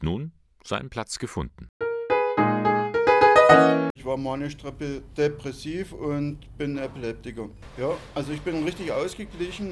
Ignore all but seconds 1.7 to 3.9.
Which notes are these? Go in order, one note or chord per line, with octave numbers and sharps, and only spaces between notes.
A#4
G#4 B4
A#2 G#3 D#4 G#4
G#4
A#4
G#4 B4
G#4 B4
B4 D#5
E3 A#3 C#4 D#5 F#5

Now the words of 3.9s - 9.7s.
Ich war manisch depressiv und bin Epileptiker. Ja, also ich bin richtig ausgeglichen